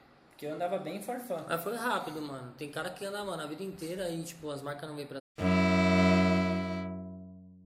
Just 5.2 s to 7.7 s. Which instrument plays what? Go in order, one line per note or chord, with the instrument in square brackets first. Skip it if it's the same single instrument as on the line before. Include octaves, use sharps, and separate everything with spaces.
[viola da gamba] F#2 E4